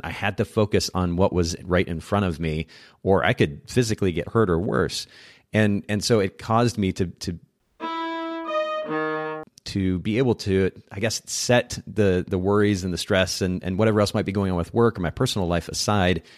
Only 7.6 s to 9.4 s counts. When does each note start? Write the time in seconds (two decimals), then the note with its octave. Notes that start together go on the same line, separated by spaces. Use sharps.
7.82 E4
8.47 D#5
8.87 D#3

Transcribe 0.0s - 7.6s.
I had to focus on what was right in front of me, or I could physically get hurt or worse. And and so it caused me to to